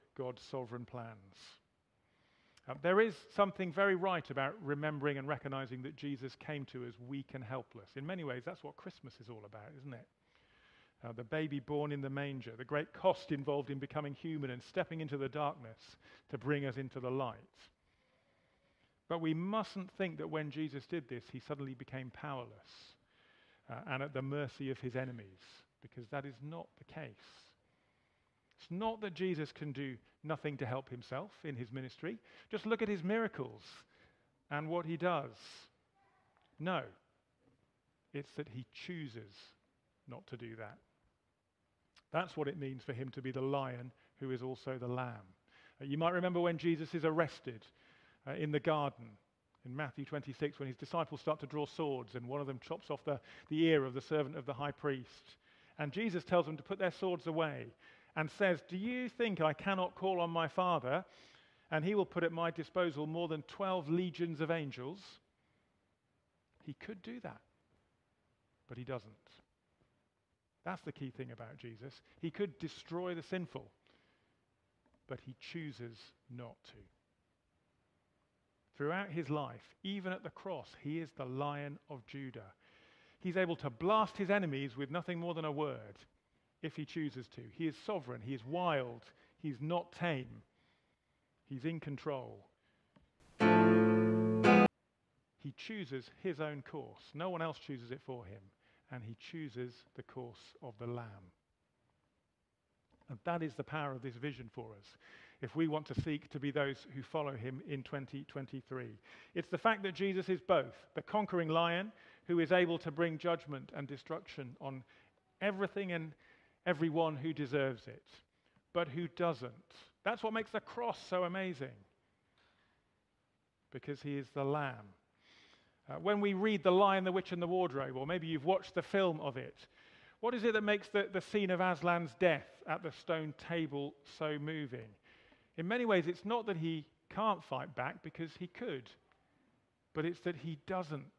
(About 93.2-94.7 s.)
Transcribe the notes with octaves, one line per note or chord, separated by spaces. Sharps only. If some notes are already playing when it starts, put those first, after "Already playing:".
A2 F3 A3 D4
F3 G#3 B3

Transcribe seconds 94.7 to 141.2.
He chooses his own course. No one else chooses it for him, and he chooses the course of the Lamb. And that is the power of this vision for us if we want to seek to be those who follow him in 2023. It's the fact that Jesus is both the conquering lion who is able to bring judgment and destruction on everything and everyone who deserves it, but who doesn't. That's what makes the cross so amazing because he is the lamb. Uh, when we read The Lion, the Witch, and the Wardrobe, or maybe you've watched the film of it, what is it that makes the, the scene of Aslan's death at the stone table so moving? In many ways, it's not that he can't fight back because he could, but it's that he doesn't.